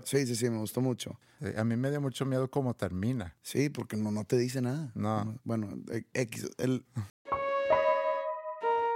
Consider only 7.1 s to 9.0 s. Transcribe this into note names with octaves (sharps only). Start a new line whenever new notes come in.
C#5 C#6
D#5 B5
A#4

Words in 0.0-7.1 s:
Sí, sí, sí, me gustó mucho. Eh, A mí me dio mucho miedo cómo termina. Sí, porque no, no te dice nada. No. Bueno, eh, X, el,